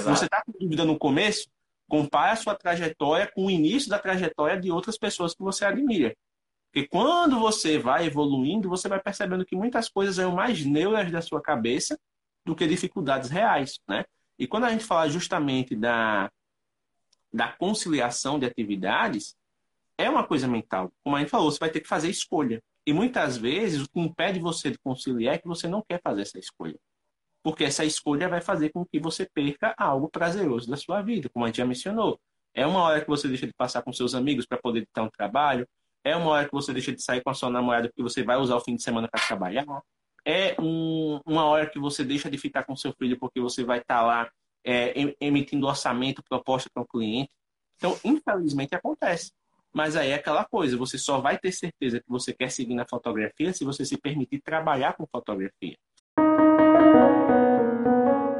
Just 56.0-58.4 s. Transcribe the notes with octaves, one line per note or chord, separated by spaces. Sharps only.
D#4
D#4
D#4
E4
D#4
B3
C#4
B3
A#3
B3
C#4